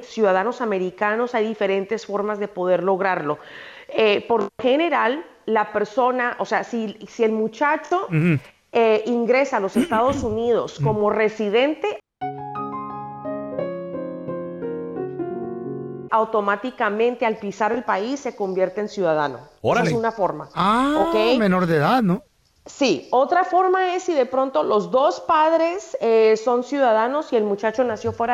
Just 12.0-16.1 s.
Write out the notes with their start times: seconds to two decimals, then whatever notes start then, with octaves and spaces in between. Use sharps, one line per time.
12.21 C#3 F#5
12.38 G#5
12.55 G#3 C#4 D#6
12.72 C6
12.90 C#3 G#5
13.24 G#3 C#4 D#5
13.52 C5
13.58 F3 C#5
13.93 C4 D#4 C5
14.28 F3 C5
14.62 C4 D#4 A#4
14.96 C#3 F#4
15.19 F4
15.30 F#3 A#3
15.42 F#4
15.64 C#3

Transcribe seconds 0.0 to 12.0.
ciudadanos americanos hay diferentes formas de poder lograrlo. Eh, por general, la persona, o sea, si, si el muchacho eh, ingresa a los Estados Unidos como residente,